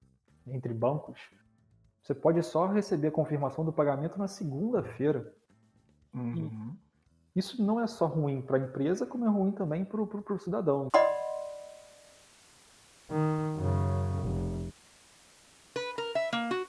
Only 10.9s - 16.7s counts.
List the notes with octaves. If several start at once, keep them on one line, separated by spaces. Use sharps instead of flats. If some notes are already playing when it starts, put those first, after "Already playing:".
D5 D#5 F#5 B5 C6
D#3
F#2 C#3
F1
B4
A#4
E5
A#3
F#4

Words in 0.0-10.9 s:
entre bancos, você pode só receber a confirmação do pagamento na segunda-feira. Uhum. Isso não é só ruim para a empresa, como é ruim também para o cidadão.